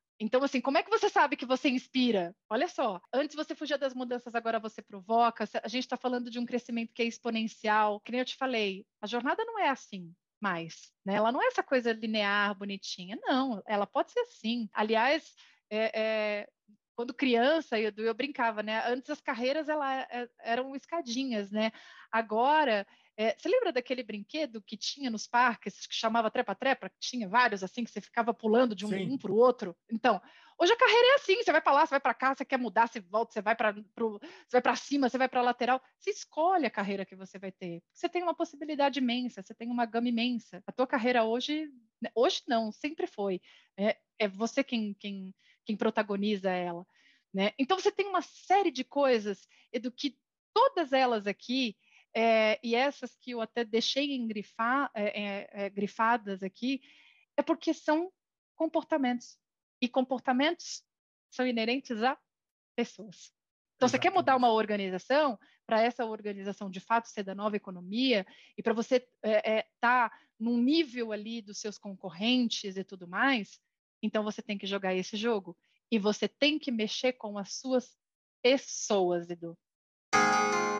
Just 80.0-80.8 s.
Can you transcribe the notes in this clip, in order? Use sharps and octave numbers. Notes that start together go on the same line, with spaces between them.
G#2 D#3 A#3 D#4 G#4
D#4
F4